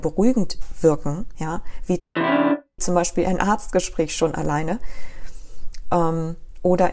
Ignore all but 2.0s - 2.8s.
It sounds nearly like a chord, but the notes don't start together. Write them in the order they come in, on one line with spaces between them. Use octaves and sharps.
E3 C3 E4 C#4 D4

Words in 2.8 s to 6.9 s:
zum Beispiel ein Arztgespräch schon alleine, ähm, oder